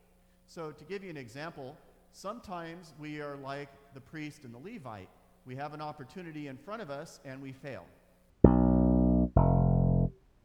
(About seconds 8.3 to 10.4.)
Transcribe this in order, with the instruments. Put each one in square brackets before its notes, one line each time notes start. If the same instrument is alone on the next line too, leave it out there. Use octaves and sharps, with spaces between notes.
[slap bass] B1
F1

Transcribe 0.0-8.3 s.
So, to give you an example, sometimes we are like the priest and the Levite. We have an opportunity in front of us and we fail.